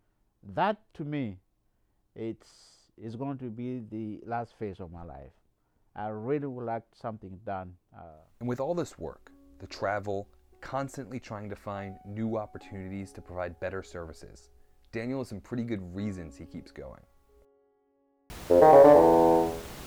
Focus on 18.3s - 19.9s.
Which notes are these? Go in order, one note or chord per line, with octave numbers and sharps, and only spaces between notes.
F2
D#3
C#3
D3
E2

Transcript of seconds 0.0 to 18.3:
That to me, it's, it's going to be the last phase of my life. I really would like something done. Uh, and with all this work, the travel, constantly trying to find new opportunities to provide better services, Daniel has some pretty good reasons he keeps going.